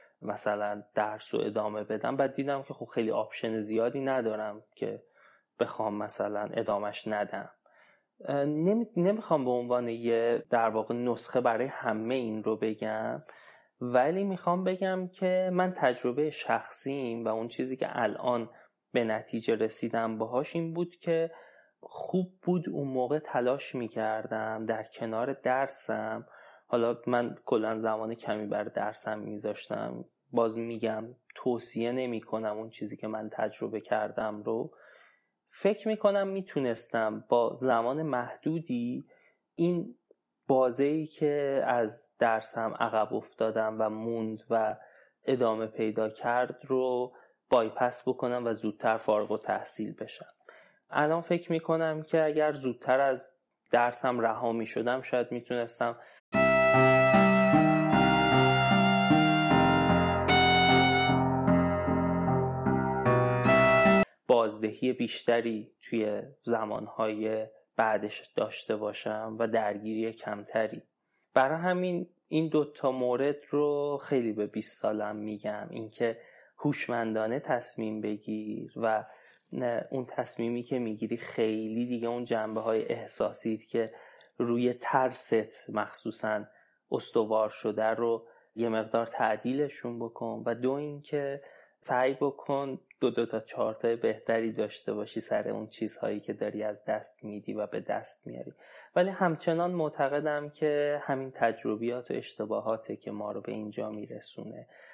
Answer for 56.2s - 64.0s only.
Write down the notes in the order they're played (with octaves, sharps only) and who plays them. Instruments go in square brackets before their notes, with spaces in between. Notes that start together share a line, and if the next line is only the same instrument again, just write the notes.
[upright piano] C2 [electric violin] E5
[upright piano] C3
G3
D#3
[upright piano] C2 [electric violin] F5
[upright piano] C3
G3
D#3
F1
F2
[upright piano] F1 [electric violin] F#5
[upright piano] C3
F1
F2
F1
C3
C2
B2
[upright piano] C2 [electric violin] E5
[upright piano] G3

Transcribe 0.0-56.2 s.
مثلا درس رو ادامه بدم بعد دیدم که خب خیلی آپشن زیادی ندارم که بخوام مثلا ادامش ندم. نمی‌خوام به عنوان یه در واقع نسخه برای همه این رو بگم ولی می‌خوام بگم که من تجربه شخصیم و اون چیزی که الان به نتیجه رسیدم باهاش این بود که خوب بود اون موقع تلاش می‌کردم در کنار درسم حالا من کلا زمان کمی بر درسم میذاشتم. باز میگم توصیه نمی کنم اون چیزی که من تجربه کردم رو. فکر می‌کنم می‌تونستم با زمان محدودی این بازه ای که از درسم عقب افتادم و موند و ادامه پیدا کرد رو بایپس بکنم و زودتر فارغ و تحصیل بشم. الان فکر می‌کنم که اگر زودتر از درسم رها می شدم شاید می‌تونستم